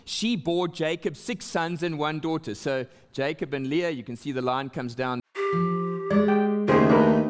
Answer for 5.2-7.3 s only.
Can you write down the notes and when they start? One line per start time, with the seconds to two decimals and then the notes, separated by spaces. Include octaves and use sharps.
5.36 G4
5.52 F3
6.10 G#3 D5
6.28 G5
6.68 D#2 C#3 A3 F4 G#4 C5
6.89 D4 D#4 A#4 B4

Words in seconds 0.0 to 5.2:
She bore Jacob six sons and one daughter. So, Jacob and Leah, you can see the line comes down.